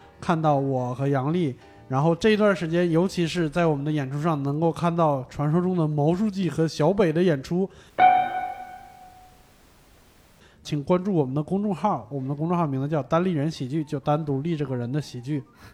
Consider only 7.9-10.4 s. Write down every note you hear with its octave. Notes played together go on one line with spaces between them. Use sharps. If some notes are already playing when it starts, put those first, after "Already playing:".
F#5 G5